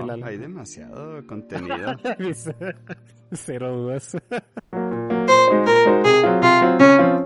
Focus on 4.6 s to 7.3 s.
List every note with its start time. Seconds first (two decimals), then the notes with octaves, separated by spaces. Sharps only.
4.73 F#3 A#3
4.91 A#2
5.10 F#3 A#3
5.28 A#2 C5
5.48 G#3 D#4 F#4 C5
5.66 A#2 A#4
5.85 G#3 D#4 F#4 C5
6.04 C3 G#4
6.23 F#3 C4 F4
6.42 C3 F4
6.61 F#3 C4 F4
6.79 C#3 C#4
6.99 F3 C4 F4